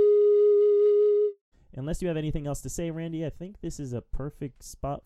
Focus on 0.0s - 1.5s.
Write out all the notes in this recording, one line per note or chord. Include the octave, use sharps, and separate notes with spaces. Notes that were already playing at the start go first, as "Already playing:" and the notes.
Already playing: G#4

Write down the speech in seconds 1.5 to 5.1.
Unless you have anything else to say, Randy, I think this is a perfect spot